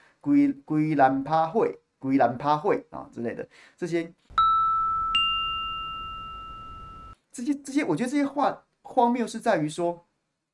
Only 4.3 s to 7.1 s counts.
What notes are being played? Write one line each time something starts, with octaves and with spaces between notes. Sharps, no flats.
E6
F7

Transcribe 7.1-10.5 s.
这些这些，我觉得这些话荒谬是在于说。